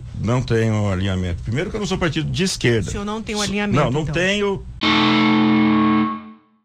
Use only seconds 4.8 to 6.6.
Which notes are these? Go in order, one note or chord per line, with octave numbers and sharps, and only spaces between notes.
A3 D#4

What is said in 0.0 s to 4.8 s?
Não tenho alinhamento. Primeiro que eu não sou partido de esquerda. O senhor não tem um alinhamento, Não, não então? tenho.